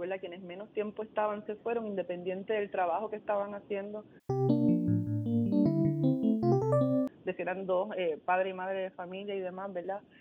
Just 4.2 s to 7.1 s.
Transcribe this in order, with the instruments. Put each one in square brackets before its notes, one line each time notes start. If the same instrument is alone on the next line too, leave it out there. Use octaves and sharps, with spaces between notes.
[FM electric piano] C3 G4
A#3 D4
F3
A2
A2
A#3
G3
D4
D3 E4
D3
C4
A3
C3 F4
G4
C3 A4
D5
C4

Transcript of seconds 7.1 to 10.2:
de si eran dos, eh, padre y madre de familia y demás, ¿verdad?